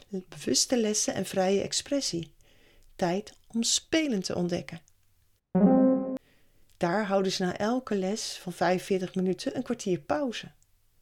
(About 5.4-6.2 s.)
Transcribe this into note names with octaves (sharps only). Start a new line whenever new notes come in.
F#3
G#3
C4